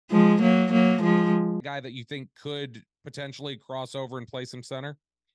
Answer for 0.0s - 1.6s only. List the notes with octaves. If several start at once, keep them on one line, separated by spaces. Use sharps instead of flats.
F3 G#3
F#3 A#3
F#3 A#3
F3 G#3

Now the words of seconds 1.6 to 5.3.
guy that you think could potentially cross over and play some center?